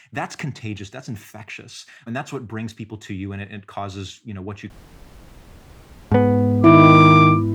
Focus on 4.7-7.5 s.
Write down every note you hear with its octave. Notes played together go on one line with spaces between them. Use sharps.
G#2 B3
D#3 E4 D6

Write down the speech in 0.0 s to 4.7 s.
That's contagious. That's infectious. And that's what brings people to you and it, it causes, you know, what you